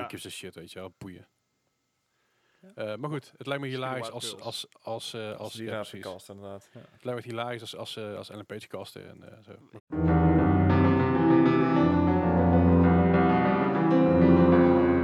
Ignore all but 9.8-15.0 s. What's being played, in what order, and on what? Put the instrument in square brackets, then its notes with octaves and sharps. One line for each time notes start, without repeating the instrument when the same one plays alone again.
[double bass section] E2 [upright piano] D#3
[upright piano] C2
D#3
[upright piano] C2 [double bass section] F#2
[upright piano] D#3
C3
C3
C3
E3
C3
C3
E3
[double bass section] F2 [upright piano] D4
[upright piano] D4
F#3
[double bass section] F2 [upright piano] A#2
[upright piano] B3
B3
G3
C2
G3
C2
B2
G3
C#3
E3
C4
[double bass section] F2 [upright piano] C#3
[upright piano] G3
C4
C#2
C#3
C#3